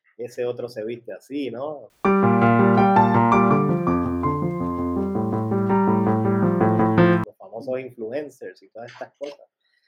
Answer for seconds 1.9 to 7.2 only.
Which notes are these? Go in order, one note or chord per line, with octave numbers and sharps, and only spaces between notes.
G3 D6
A#2
A#2 F5
G3
G3 G5
A#2 A5
A#2 A#5
G3 D6
D3 D6
F3
F2 D6
F2
D3 C6
F3
F2
F2
G3
A2
A2
G3
G3 A#5
A2
A2
G3
F3
A2
A2
F3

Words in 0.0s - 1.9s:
ese otro se viste así, ¿no?